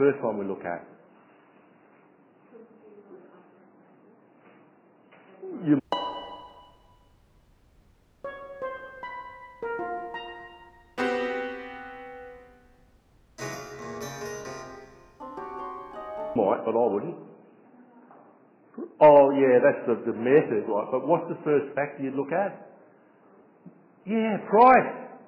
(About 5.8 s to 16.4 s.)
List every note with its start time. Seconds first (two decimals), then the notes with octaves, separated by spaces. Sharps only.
5.92 B5
8.24 C#5
8.62 C5
9.03 B5
9.63 A#4
9.79 F4
10.14 A#5
10.98 B3 C4 F#4 G4
13.38 E3 F#3 G#3 B3 D#4 E4
13.53 F5
13.79 E2 A#2
14.01 C#3 D5 G5
14.21 G#3 A#4
14.45 C3 F3
15.20 C4 D4
15.37 F#4 G4 C#5
15.57 G4 C#5 C6
15.91 D#5 F#5 G#5
16.17 A3 D4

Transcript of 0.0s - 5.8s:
first one we look at? You